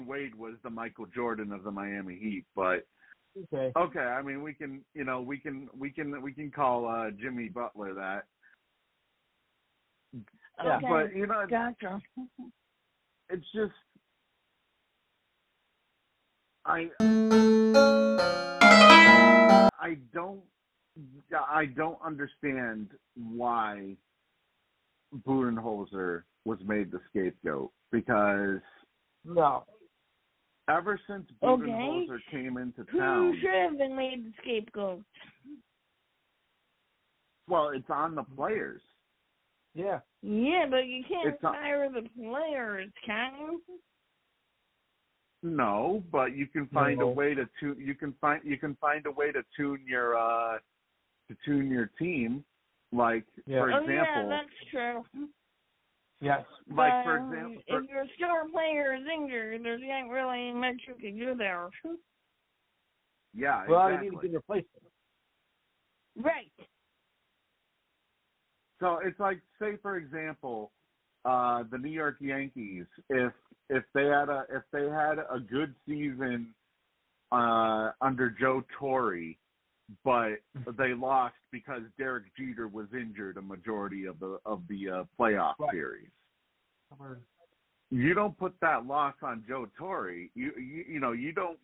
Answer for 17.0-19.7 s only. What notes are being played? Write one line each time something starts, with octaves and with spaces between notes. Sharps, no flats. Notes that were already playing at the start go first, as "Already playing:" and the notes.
Already playing: A3
A3
C#4
F3
G#3 F5
E5
D#5
E4 E5
A#2
G3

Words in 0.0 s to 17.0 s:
Wade was the Michael Jordan of the Miami Heat, but Okay. okay, I mean, we can, you know, we can, we can, we can call uh, Jimmy Butler that. Yeah. Okay. But you know, Gotcha. it's just, I,